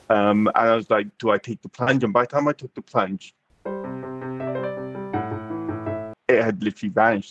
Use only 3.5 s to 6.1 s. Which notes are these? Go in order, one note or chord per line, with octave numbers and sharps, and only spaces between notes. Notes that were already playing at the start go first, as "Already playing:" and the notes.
G3 C5
C3
C3
C3
C3 E5
D5
C5
G3
D5
C3
G3
A2 F#5
A2
E3
A2
A2 E5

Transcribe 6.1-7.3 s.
it had literally vanished.